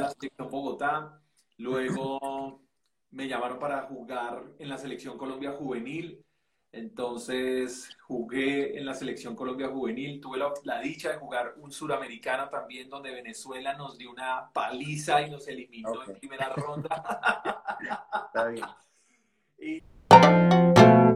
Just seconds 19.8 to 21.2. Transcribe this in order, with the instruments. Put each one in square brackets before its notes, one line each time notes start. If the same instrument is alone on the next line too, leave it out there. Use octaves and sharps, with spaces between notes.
[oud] F3 C4 [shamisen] B4 A#5
[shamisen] D3 D#4 D5
F#4
[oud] B2 A3 [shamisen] A#3 F4 C5